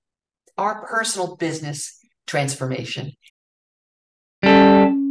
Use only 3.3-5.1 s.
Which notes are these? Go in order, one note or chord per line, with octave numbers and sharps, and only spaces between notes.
G3 C#4 A4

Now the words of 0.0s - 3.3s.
our personal business transformation